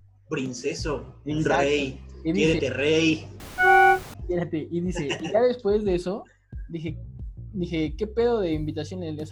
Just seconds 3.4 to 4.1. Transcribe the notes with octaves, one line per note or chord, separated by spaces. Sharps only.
F#4 F#5 G5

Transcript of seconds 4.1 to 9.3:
Y dice, y ya después de eso, dije, dije, ¿qué pedo de invitaciones?